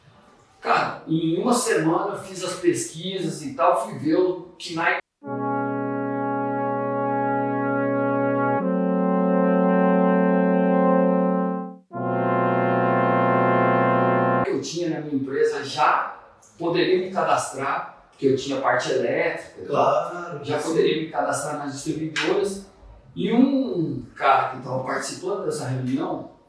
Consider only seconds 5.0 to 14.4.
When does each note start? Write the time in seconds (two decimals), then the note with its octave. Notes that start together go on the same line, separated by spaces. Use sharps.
5.25 B2 G#3 C#4
8.59 F#3 A3 C4
11.94 B2 F#3 A3 C4 F4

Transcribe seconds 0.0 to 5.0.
Cara, em uma semana eu fiz as pesquisas e tal, fui ver o que mais